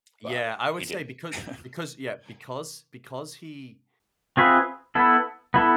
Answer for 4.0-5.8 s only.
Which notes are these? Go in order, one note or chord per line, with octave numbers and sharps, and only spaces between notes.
C4 F4 G#4 B4 E5
B3 E4 A4
B3 E4 A4